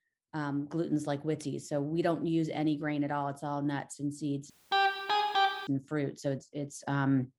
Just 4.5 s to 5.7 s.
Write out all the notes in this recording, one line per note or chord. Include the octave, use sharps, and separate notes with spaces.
G4
G#4
G4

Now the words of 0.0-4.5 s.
um, gluten's like Witzies. So we don't use any grain at all. It's all nuts and seeds